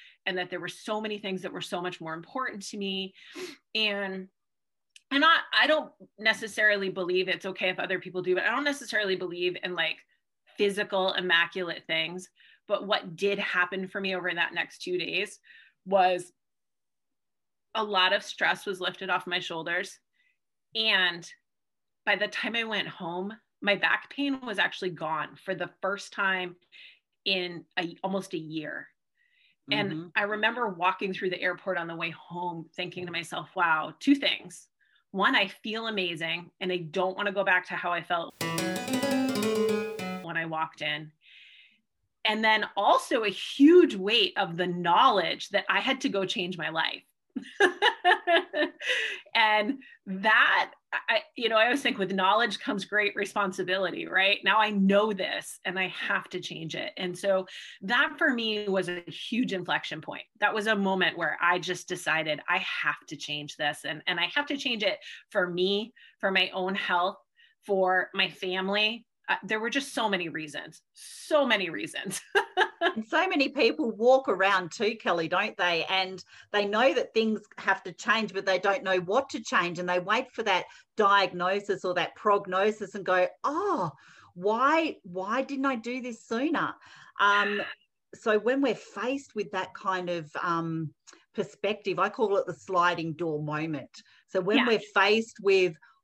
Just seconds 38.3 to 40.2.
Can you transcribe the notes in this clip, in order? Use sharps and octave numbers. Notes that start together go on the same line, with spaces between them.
E3
F#3
B3
C4
B3
C#4
C4
A#3
G#3
A3
G#3
G#3
F#3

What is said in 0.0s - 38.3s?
and that there were so many things that were so much more important to me. And I, I don't necessarily believe it's okay if other people do but I don't necessarily believe in like physical immaculate things. But what did happen for me over that next 2 days was a lot of stress was lifted off my shoulders. And by the time I went home my back pain was actually gone for the first time in a, almost a year. And mm-hmm. I remember walking through the airport on the way home thinking to myself, wow, two things. One, I feel amazing and I don't want to go back to how I felt